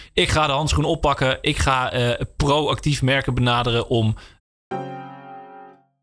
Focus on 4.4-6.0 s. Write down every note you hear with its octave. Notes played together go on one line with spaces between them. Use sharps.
C#3 F#3 C4 G5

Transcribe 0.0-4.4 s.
Ik ga de handschoen oppakken. Ik ga proactief merken benaderen om